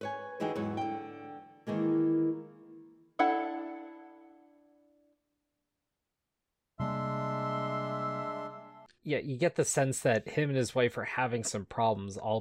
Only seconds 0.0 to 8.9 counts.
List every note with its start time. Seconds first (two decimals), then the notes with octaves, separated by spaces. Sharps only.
0.01 B4 C#5 G#5
0.40 D3 E3 D#4 F#4 G#4 G5
0.55 E2 G#2 F#3 B3 C#5
0.77 D3 G5
1.67 D#3 E3 G#3 A#3
3.19 D4 E4 A4 F#5
6.79 C3 G3 G#3 A#3 D4 E5 C6